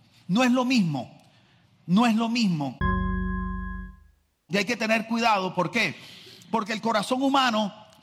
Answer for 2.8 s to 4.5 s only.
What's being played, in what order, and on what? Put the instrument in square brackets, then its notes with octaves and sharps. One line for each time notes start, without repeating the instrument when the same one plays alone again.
[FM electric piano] G1 D2 F#3 C6 G#6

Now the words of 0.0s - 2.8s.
No es lo mismo, no es lo mismo.